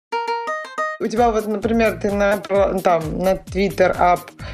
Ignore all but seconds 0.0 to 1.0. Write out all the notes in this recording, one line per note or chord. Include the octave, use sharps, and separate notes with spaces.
A#4
A#4
D#5
C5
D#5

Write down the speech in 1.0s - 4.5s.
У тебя вот, например, ты на, там, на Twitter app